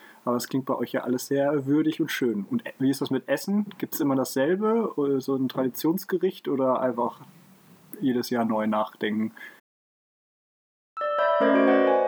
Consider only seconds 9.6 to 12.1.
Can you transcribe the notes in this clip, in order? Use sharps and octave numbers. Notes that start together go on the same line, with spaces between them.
D5 E6
C#5 D5 E5 B5 G6
A3 C#4 A#4 C5 D#5 G#6
F#4 D7
B4 C5 D5 D#5 F#5
G#5